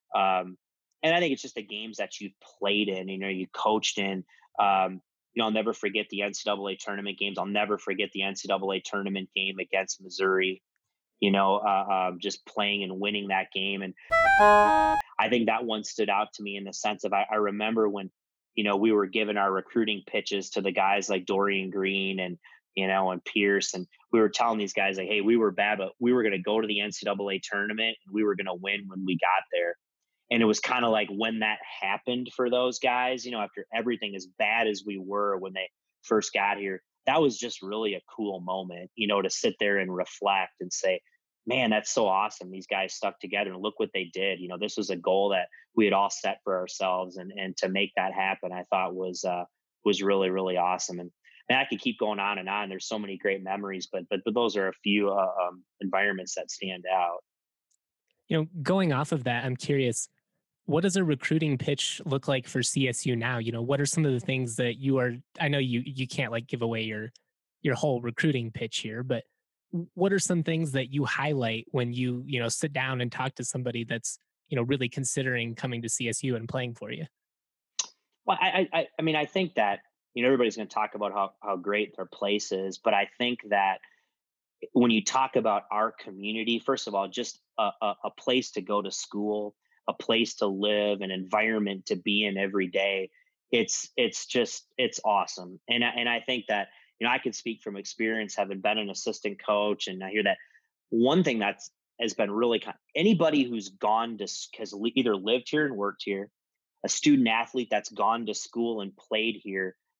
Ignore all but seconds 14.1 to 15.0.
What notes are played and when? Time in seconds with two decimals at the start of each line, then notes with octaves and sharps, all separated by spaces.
14.12 E5
14.25 G5
14.39 G#3 G#5
14.65 D#4